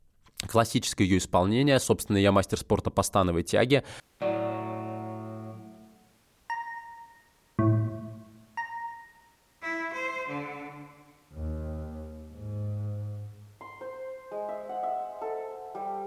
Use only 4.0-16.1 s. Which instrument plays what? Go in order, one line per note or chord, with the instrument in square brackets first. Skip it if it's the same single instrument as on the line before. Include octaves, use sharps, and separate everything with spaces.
[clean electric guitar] A2 F#3 [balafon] D5
[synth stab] A#5
A2
A#5
[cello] E4
C5
D3
[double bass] D#2
G#2
[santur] C6
C5
G#3
E5
F#5
E5
A4
G3